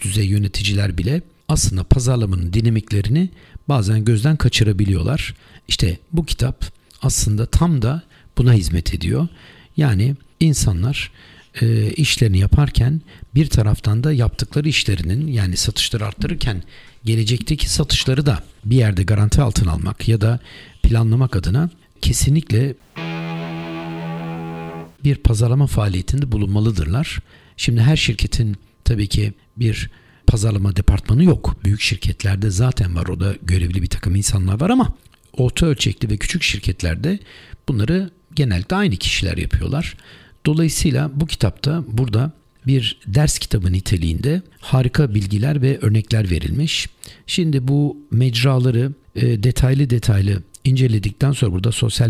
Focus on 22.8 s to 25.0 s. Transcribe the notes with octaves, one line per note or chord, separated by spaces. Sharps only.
E2 E3